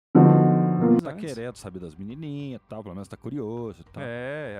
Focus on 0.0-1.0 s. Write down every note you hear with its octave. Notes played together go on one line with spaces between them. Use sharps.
D3 F3 B3 D#4 F#4
B2 A#3 F4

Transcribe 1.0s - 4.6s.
já tá antes. querendo saber das menininhas e tal, pelo menos tá curioso e tal. É,